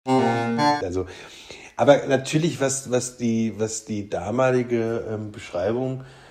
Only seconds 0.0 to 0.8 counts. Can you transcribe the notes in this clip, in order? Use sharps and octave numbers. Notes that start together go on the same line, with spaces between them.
C3
A#2
D3